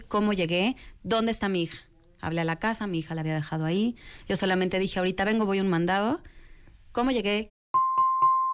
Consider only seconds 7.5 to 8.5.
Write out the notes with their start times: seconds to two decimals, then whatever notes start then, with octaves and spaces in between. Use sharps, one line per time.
7.74 C6
7.98 C6
8.22 C6